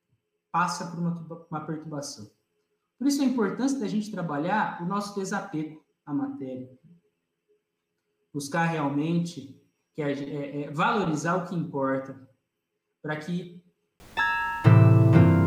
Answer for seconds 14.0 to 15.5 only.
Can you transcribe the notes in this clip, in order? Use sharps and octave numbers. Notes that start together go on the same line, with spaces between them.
A5 A#5 E6 G#6
A2 C3 E3 G4 E5
G2 E3 A#3 C4 F4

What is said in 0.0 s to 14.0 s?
passa por uma, uma perturbação. Por isso a importância da gente trabalhar o nosso desapego à matéria. Buscar realmente que é, é, valorizar o que importa, para que